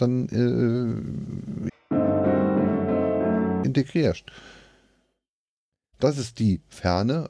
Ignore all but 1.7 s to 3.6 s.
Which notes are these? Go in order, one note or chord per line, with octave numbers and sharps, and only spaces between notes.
G2 D3 A3 C4 D#4
D#3 G3 C4 F#4
F#2 D3 A3
A3 C4 D#4
F#2 F#3 A3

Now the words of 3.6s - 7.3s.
integrierst. Das ist die ferne,